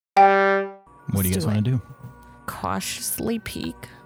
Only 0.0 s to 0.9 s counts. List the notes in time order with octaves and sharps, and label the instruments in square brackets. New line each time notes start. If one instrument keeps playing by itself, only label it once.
[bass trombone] G3 [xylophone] G5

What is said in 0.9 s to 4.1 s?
What do you guys do want to do? Cautiously peek.